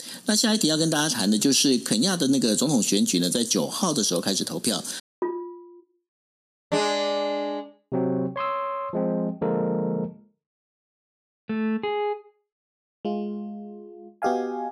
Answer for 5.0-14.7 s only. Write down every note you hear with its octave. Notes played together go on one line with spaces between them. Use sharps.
F4
G#3 D4
C3 F#3 C4 F#4
C#5 C6 D#6 E6
F3 G#3 C4
D3 F3 G#3 A#3 A4 A#4
A3
G#4
G#3 F4
B3 F#4 G4 D#5 F5 G#5